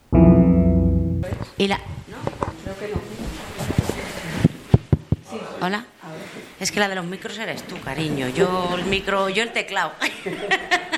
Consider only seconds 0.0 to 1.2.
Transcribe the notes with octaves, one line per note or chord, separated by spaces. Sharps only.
B1 F2 E3